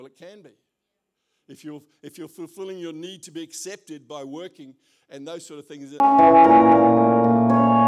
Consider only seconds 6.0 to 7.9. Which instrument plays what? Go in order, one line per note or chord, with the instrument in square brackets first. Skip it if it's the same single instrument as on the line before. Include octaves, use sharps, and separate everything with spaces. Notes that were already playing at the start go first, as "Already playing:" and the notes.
Already playing: [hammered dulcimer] A3 C#4
E3
A#2 A#4
A#2
A3
A#2
C#4 C#5